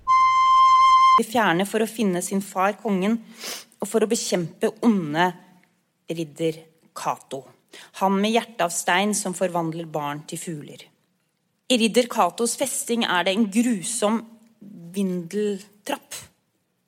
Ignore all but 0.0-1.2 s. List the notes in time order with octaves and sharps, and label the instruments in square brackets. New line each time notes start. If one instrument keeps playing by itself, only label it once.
[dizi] C6